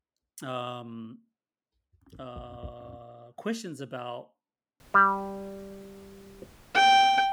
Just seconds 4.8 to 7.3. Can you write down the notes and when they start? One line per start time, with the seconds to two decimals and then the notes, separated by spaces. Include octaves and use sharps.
4.94 G3
6.75 G5